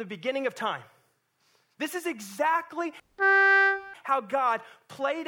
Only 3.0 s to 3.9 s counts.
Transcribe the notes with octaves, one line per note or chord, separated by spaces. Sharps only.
G4